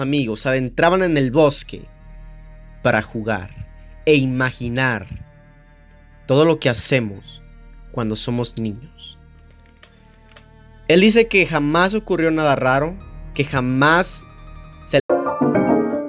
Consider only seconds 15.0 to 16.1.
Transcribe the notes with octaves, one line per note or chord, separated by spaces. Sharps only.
C#4 F4 B4 C5 D5
D5 A5 D6
D3 A#3 B3 F4
B1 G3 C4 D#4 G6 C#7
A#3 C#4 D#4 G#4 A4
D4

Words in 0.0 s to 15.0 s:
amigos adentraban en el bosque para jugar e imaginar todo lo que hacemos cuando somos niños. Él dice que jamás ocurrió nada raro, que jamás se